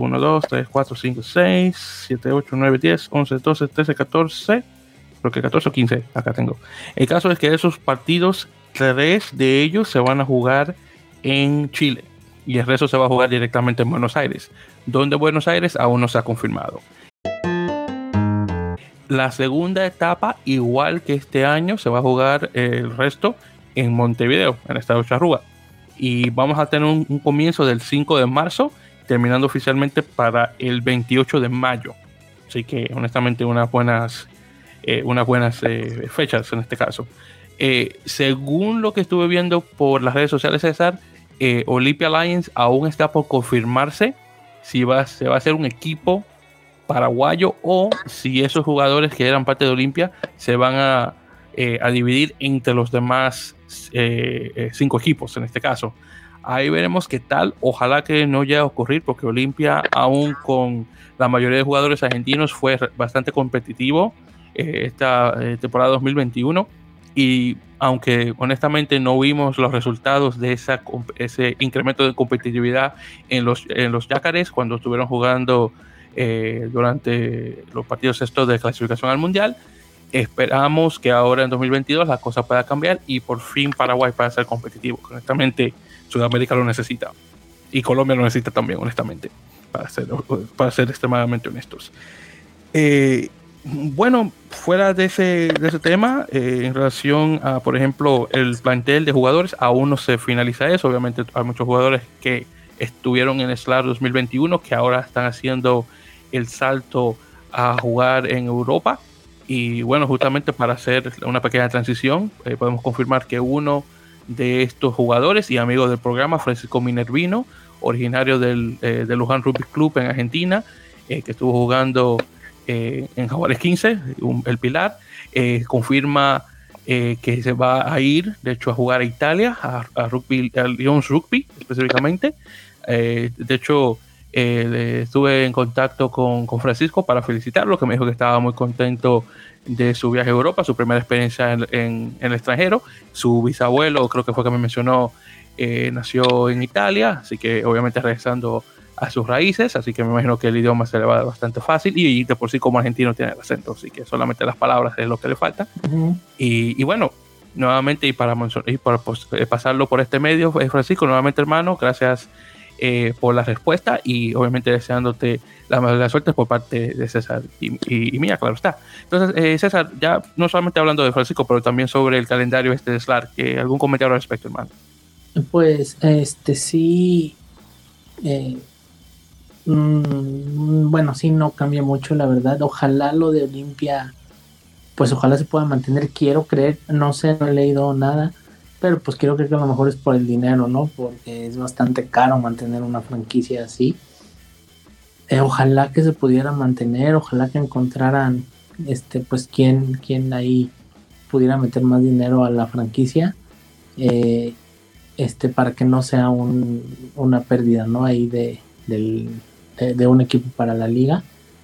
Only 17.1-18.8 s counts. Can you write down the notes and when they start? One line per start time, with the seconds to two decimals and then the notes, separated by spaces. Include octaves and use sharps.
17.25 E5
17.44 F3
17.68 D4
17.88 C4
18.13 G#2
18.48 F2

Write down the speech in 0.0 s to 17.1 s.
1, 2, 3, 4, 5, 6, 7, 8, 9, 10, 11, 12, 13, 14. Creo que 14 o 15. Acá tengo. El caso es que esos partidos, tres de ellos se van a jugar en Chile. Y el resto se va a jugar directamente en Buenos Aires. Donde Buenos Aires aún no se ha confirmado.